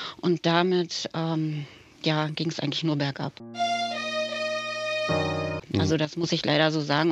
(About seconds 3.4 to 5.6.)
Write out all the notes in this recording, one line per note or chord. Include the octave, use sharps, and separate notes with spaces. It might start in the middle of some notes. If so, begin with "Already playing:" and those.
Already playing: A#2
F5
D#5
D#5
F#2 D#3 F#3 D4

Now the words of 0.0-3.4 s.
und damit ähm, ja, ging es eigentlich nur bergab.